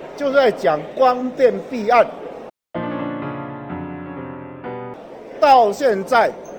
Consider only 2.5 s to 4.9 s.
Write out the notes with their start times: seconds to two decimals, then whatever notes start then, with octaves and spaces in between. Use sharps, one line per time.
2.74 A#2 F3 D#4
2.83 D4
2.91 C#4
2.99 D3 D4
3.22 C#3 C#4
3.69 F2 D3 F#3
4.06 C#4
4.17 C3 C4
4.64 B2 G3 B3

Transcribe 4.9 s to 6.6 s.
到现在